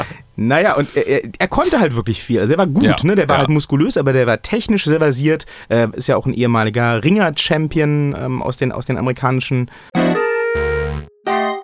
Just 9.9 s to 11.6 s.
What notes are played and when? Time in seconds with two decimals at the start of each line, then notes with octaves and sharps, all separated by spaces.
9.95 F3 B3 D4 E4 F#4 C5 D#5
10.15 G#4 A#4 A5
10.55 D2
11.27 A3 G4 D#5 F#5 G5 C6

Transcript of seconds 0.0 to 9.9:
naja, und er, er, konnte halt wirklich viel. Also er war gut, Ja, ne? Der war ja. halt muskulös, aber der war technisch sehr versiert. Äh, ist ja auch ein ehemaliger Ringer-Champion ähm, aus, den, aus den amerikanischen